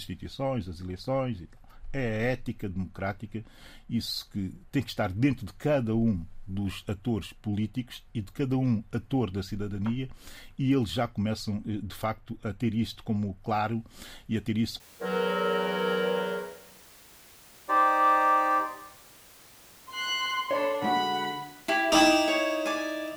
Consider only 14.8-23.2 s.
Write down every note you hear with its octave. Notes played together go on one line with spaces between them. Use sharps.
E2 F#3 A#4
D#4 G4 C5 D5
C6 F#6 C7
D4 A4 C#5 B5
D3 G#3 F#4 F#5 B5
E4 G4
D#4 E4 G5 D6
C#5
D5 G#5